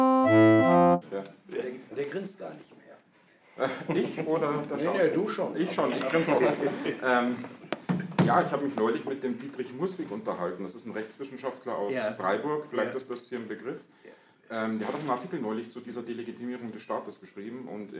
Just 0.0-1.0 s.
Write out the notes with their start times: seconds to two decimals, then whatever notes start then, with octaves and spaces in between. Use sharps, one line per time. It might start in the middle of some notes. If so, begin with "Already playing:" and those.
Already playing: C4
0.26 A2 E5
0.59 F3 C4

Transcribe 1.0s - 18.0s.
Ja. Der, der grinst gar nicht mehr. Ich oder der Staat? Nee, nee, du schon. Ich schon, ich grinse auch. ähm, ja, ich habe mich neulich mit dem Dietrich Muswig unterhalten. Das ist ein Rechtswissenschaftler aus ja. Freiburg, vielleicht ja. ist das hier ein Begriff. Ähm, der hat auch einen Artikel neulich zu dieser Delegitimierung des Staates geschrieben und äh,